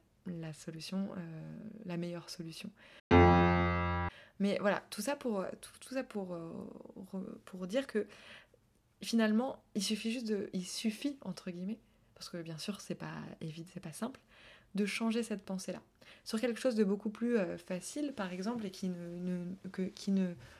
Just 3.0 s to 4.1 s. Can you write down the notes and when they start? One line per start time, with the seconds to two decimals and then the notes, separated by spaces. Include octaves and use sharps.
3.11 F2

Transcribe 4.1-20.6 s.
Mais voilà, tout ça euh, pour dire que finalement, il suffit juste de. Il suffit, entre guillemets, parce que bien sûr, c'est pas évident, c'est pas simple, de changer cette pensée-là. Sur quelque chose de beaucoup plus euh, facile, par exemple, et qui ne